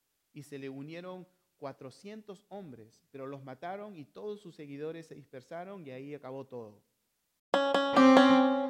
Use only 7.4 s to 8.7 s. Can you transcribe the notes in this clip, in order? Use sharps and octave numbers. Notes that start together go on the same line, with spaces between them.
C#4
C#4
C4 G4
C#4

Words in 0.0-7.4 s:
y se le unieron 400 hombres, pero los mataron y todos sus seguidores se dispersaron y ahí acabó todo.